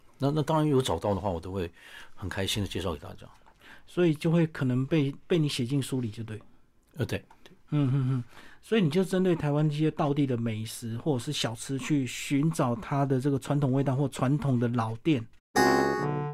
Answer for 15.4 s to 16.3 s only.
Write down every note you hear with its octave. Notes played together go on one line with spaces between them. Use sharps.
C#2 C4 F#4 G#4
B1 D3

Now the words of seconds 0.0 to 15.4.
那那当然有找到的话，我都会很开心的介绍给大家，所以就会可能被被你写进书里，就对。呃，对对，嗯嗯嗯，所以你就针对台湾这些道地的美食或者是小吃，去寻找它的这个传统味道或传统的老店。